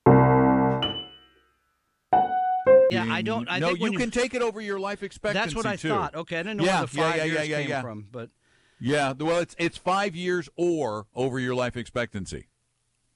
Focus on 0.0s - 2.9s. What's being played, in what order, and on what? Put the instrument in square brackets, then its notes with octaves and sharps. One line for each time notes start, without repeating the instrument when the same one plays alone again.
[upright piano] C2
F#7
F#5
C5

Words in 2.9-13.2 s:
Yeah, I don't- I no, you you- can take it over your life expectancy. that's what I too. thought. Okay, I didn't know Yeah, where the yeah, five yeah, years yeah, yeah, came yeah. from, but Yeah, well, it's it's five years or over your life expectancy.